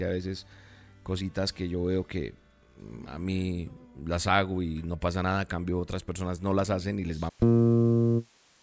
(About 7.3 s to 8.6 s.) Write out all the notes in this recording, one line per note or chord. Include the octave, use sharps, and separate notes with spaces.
A#2